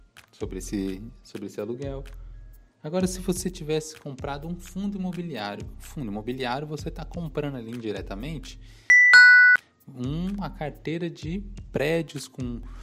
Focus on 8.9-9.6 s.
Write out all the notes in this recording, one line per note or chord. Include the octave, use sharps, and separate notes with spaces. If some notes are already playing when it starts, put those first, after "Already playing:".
Already playing: B6
F#6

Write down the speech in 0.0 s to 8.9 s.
sobre esse, sobre esse aluguel. Agora, se você tivesse comprado um fundo imobiliário, fundo imobiliário você está comprando ali indiretamente